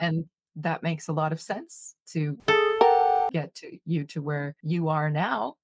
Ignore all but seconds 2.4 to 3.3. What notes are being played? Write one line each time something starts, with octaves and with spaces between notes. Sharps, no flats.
G#4 A4
G4 A#4 F#5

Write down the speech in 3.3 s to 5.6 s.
get to you to where you are now.